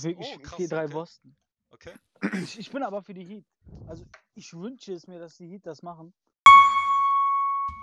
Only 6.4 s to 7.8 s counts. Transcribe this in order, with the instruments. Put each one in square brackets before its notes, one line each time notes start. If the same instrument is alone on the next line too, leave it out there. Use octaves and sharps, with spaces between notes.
[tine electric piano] C#6